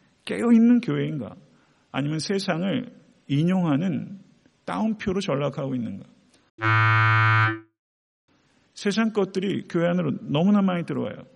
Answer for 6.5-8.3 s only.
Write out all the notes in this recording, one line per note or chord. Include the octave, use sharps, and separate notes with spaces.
A2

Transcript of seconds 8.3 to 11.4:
세상 것들이 교회 안으로 너무나 많이 들어와요.